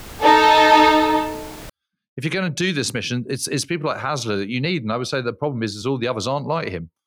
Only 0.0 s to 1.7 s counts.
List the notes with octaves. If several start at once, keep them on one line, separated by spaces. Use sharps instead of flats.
D#4 A4